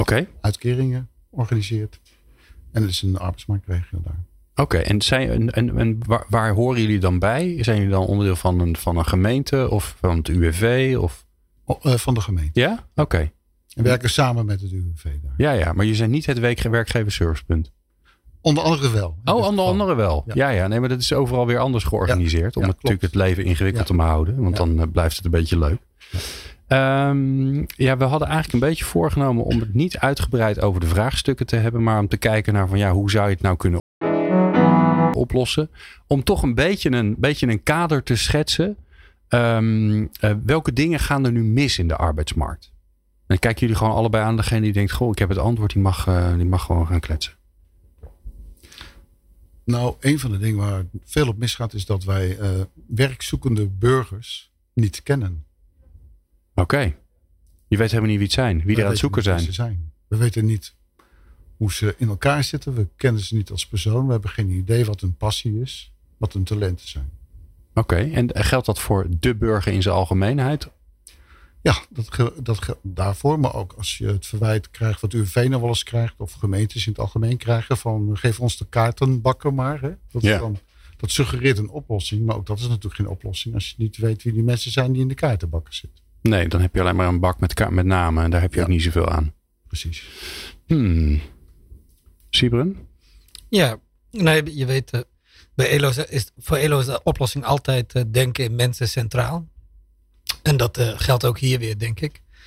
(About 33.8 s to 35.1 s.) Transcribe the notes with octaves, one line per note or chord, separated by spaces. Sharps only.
E3 G#3 D4
F#3
G#2 E3 F#3 B3
E3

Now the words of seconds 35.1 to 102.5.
oplossen? Om toch een beetje een, beetje een kader te schetsen. Um, uh, welke dingen gaan er nu mis in de arbeidsmarkt? Dan kijken jullie gewoon allebei aan degene die denkt, goh, ik heb het antwoord, die mag, uh, die mag gewoon gaan kletsen. Nou, een van de dingen waar veel op misgaat is dat wij uh, werkzoekende burgers niet kennen. Oké. Okay. Je weet helemaal niet wie het zijn, wie er aan het zoeken zijn. Ze zijn. We weten niet hoe ze in elkaar zitten. We kennen ze niet als persoon. We hebben geen idee wat hun passie is, wat hun talenten zijn. Oké, okay. en geldt dat voor de burger in zijn algemeenheid? Ja, dat, dat daarvoor. Maar ook als je het verwijt krijgt wat UWV nou wel eens krijgt. Of gemeentes in het algemeen krijgen. Van geef ons de kaartenbakken maar. Hè. Dat, ja. dan, dat suggereert een oplossing. Maar ook dat is natuurlijk geen oplossing. Als je niet weet wie die mensen zijn die in de kaartenbakken zitten. Nee, dan heb je alleen maar een bak met, met namen. En daar heb je ja. ook niet zoveel aan. Precies. Hmm. Sibren? Ja, nee, je weet, uh, bij ELO is, voor ELO is de oplossing altijd uh, denken in mensen centraal. En dat uh, geldt ook hier weer, denk ik.